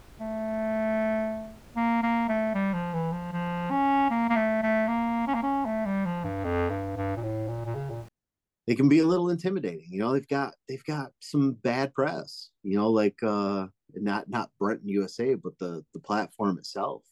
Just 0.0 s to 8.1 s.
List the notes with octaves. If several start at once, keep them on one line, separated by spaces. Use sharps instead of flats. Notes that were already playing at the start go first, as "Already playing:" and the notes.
A3
A#3
A#3
A3
G3
F3
E3
F3
F3
C#4
A#3
A#3
A3
A3
A#3
C#4
A#3
C#4
A3
G3
F3
G2
F2
G2
G2
A#2
A2
A#2
A#2
C#3
A#2